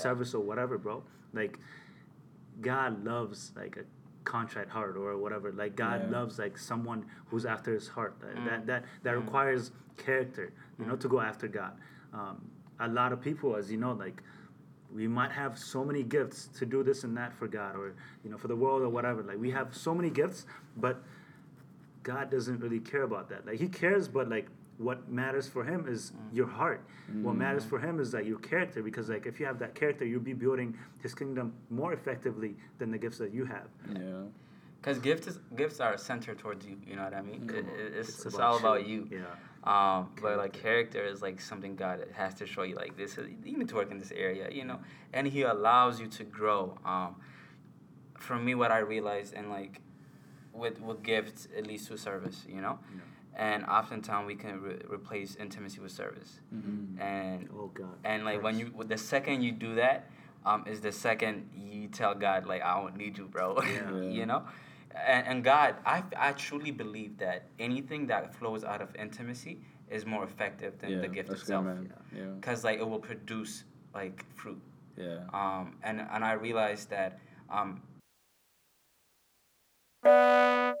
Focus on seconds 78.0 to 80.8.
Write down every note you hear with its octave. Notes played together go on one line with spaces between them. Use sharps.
B3 D5 F#5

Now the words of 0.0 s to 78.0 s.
service or whatever, bro. Like God loves like a contrite heart or whatever. Like God Yeah. loves like someone who's after His heart. That Mm. that that, that Mm. requires character, you know, to go after God. Um, a lot of people, as you know, like we might have so many gifts to do this and that for God or you know for the world or whatever. Like we have so many gifts, but God doesn't really care about that. Like He cares, but like what matters for Him is your heart. What matters for Him is like your character, because like if you have that character, you'll be building His kingdom more effectively than the gifts that you have. Yeah. Because gifts is, gifts are centered towards you. You know what I mean? It- it's, It's it's, about all about you. you. Yeah. Um, but like character is like something God has to show you. Like this, is, you need to work in this area. You know, and He allows you to grow. Um, for me, what I realized and like with with gifts, it leads to service. You know, Yeah. and oftentimes we can re- replace intimacy with service. Mm-hmm. And Oh God. and like when you the second you do that, um, is the second you tell God like I don't need you, bro. Yeah. You know, and, and God, I I truly believe that anything that flows out of intimacy is more effective than yeah, the gift itself, Good, man. Yeah. because like it will produce like fruit. Yeah. Um, and and I realized that um,